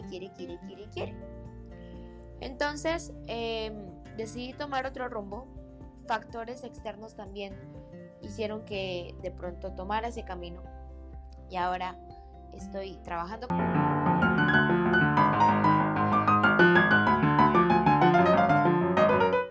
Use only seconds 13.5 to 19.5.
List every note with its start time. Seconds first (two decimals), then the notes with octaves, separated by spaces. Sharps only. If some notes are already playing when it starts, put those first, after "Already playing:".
Already playing: F2
13.59 F#1
13.75 D3
13.90 F#1
14.06 F2
14.22 D2 F6
14.38 D3 F#6
14.48 G#6
14.54 D2 F#6
14.69 F3
14.85 D2
14.93 F#6
15.01 D3
15.17 G#1 B5
15.33 G#2
15.40 A#5
15.49 G#1
15.64 D#3 B5
15.80 G#1
15.96 G#2
16.12 G#1 D6
16.28 G#2 D#6
16.43 G#1 F6
16.59 F3 F#6
16.75 G#1 G#6
16.91 G#2 F#6
17.07 D2 B5
17.23 D3
17.39 D2 B5
17.54 F3 D6
17.70 D2 G#5
17.86 D3 G#5
18.01 F3 F#5
18.14 F5
18.18 F#2
18.26 D#5
18.33 G#1 F5
18.49 D3 F5
18.65 F3
18.81 F#2
18.97 G#1 D#5
19.09 B4
19.13 F#2
19.20 A#4
19.33 B4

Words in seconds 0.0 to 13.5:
y quiere y quiere y quiere y quiere. Entonces em, decidí tomar otro rumbo. Factores externos también hicieron que de pronto tomara ese camino. Y ahora estoy trabajando